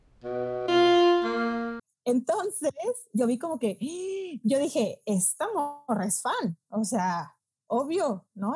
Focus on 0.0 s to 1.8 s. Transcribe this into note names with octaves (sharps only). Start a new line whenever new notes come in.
B2
F4
A#3